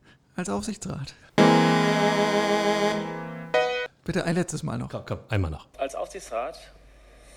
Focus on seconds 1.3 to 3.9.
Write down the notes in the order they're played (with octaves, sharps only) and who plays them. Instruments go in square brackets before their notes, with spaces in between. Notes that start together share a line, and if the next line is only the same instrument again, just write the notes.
[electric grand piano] E3 A#3 C4 [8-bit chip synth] G#3
[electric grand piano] B4 D#5 F#5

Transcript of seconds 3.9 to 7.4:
Bitte ein letztes Mal noch. Komm, komm, einmal noch. Als Aufsichtsrat